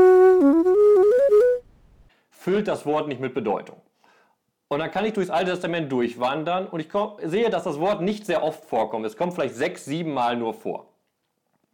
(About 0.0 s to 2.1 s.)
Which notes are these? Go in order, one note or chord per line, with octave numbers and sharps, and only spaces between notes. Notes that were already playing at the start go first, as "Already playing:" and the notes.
Already playing: F#4
C#4
E4
F#4
G#4
F#4
G#4
B4
C#5
G#4
B4